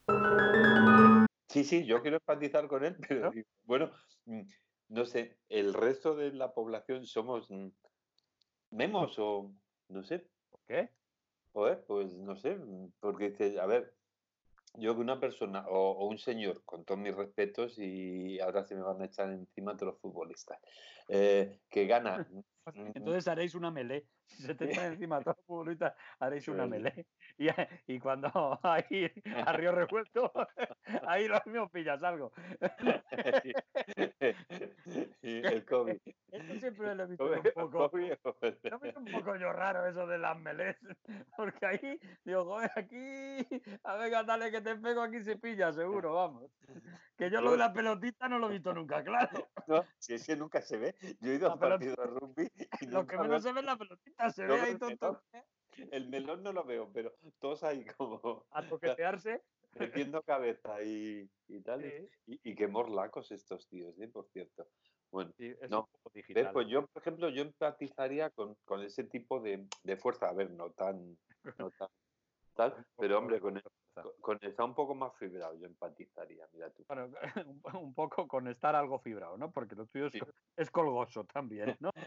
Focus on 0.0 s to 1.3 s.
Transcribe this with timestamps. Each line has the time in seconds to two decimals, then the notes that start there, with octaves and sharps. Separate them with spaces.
0.08 G#3 E6
0.24 F#6
0.31 G#3
0.39 G#6
0.53 A3 A6
0.64 G#6
0.76 A2 F#6
0.87 D#6
0.98 A3 D#6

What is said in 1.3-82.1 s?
Sí, sí, yo quiero empatizar con él, pero bueno, mm, no sé, el resto de la población somos mm, memos o no sé. ¿Por qué? Joder, pues no sé, porque dice, a ver, yo que una persona o, un señor, con todos mis respetos, y ahora se me van a echar encima todos los futbolistas, eh, que gana. Entonces haréis una melé. Si se te echan encima todos los futbolistas, haréis una melé. Y, y, cuando ahí a Río Revuelto, ahí lo mismo pillas algo. el COVID. Eso siempre lo he visto un poco. Lo he visto un poco yo raro eso de las melés. Porque ahí, digo, joder, aquí, a ver, dale que te pego aquí se pilla, seguro, vamos. Que yo lo de la pelotita no lo he visto nunca, claro. No, si es que nunca se ve. Yo he ido a partidos de rugby y Lo que menos se ve es la pelotita, se ve ahí todo. El melón no lo veo, pero todos ahí como. A toquetearse. Metiendo cabeza y, tal. Y, qué morlacos estos tíos, ¿eh? por cierto. Bueno, no. Pues yo, por ejemplo, yo empatizaría con, con ese tipo de, de, fuerza. A ver, no tan, no tan tal, pero hombre, con, el, con estar un poco más fibrado, yo empatizaría, mira tú. Bueno, un poco con estar algo fibrado, ¿no? Porque lo tuyo es, colgoso también, ¿no?